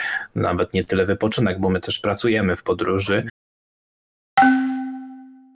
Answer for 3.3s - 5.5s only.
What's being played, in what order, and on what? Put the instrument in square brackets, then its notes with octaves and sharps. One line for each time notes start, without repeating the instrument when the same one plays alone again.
[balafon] C4 G5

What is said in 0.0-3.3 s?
nawet nie tyle wypoczynek, bo my też pracujemy w podróży.